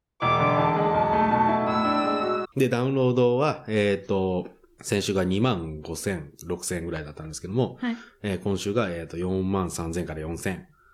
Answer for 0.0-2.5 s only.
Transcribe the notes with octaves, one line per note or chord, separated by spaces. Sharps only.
E1 D6
D3
E2 A5
G#3
B1
A3
B2
E4
A2 E6
D4
G#3
F#4